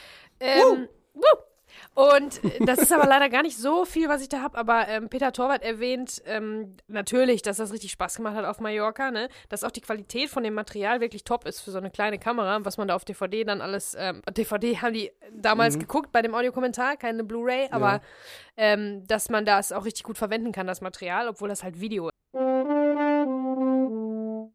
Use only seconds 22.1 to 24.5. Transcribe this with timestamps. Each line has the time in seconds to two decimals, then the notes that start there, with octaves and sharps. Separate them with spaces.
22.34 C4
22.64 D4
22.95 D4
23.24 C4
23.55 C4
23.86 A3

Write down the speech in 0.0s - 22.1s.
Ähm, wuh. Und äh, das ist aber leider gar nicht so viel, was ich da habe. Aber ähm, Peter Torwart erwähnt ähm, natürlich, dass das richtig Spaß gemacht hat auf Mallorca, ne? Dass auch die Qualität von dem Material wirklich top ist für so eine kleine Kamera, was man da auf DVD dann alles. Ähm, DVD haben die damals geguckt bei dem Audiokommentar, keine Blu-ray, aber ähm, dass man das auch richtig gut verwenden kann, das Material, obwohl das halt Video